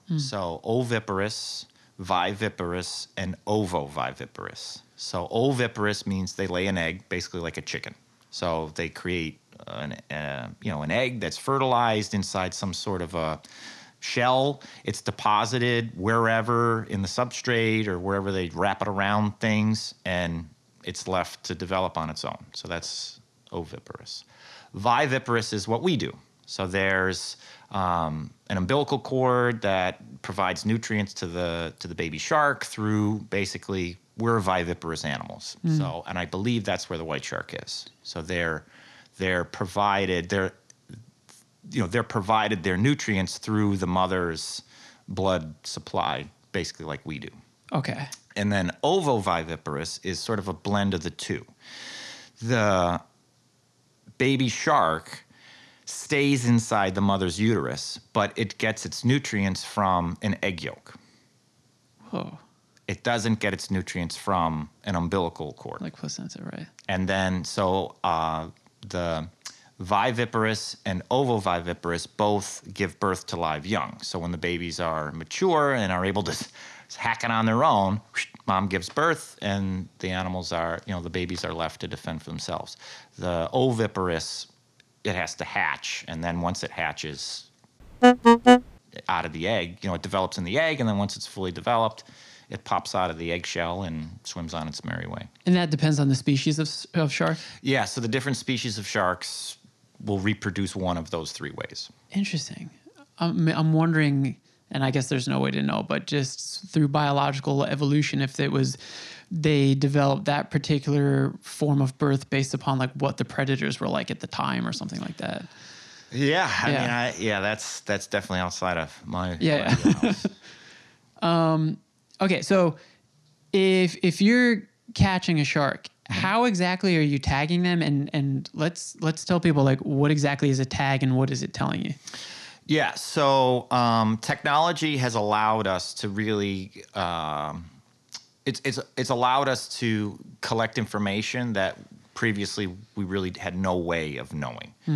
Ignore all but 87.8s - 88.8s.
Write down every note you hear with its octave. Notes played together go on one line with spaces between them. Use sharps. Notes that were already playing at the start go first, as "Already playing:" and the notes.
B3
A#3
B3